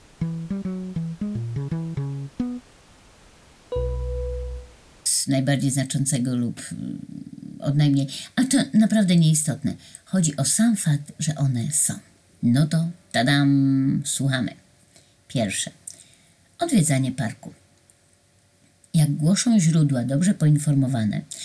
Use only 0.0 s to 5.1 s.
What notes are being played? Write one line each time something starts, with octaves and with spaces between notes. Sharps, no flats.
E3
G3
F#3
E3
G#3
A#2
C#3
E3
C#3
B3
B1 B4